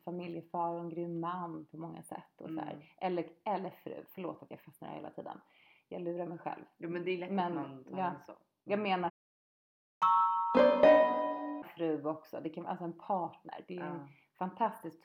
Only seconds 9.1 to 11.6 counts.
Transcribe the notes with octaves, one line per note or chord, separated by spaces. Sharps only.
A#5 C#6 E6
B3 C5 D5
D4 D#5 F#5 B5